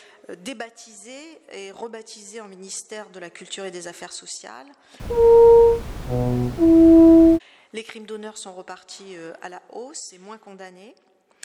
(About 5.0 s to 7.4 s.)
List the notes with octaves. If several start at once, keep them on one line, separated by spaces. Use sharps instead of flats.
A#4
B2
E4